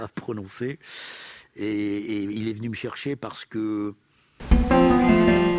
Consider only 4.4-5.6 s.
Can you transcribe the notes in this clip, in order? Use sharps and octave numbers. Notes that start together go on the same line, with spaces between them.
B3
F3 C4
B3
F3
A3
G3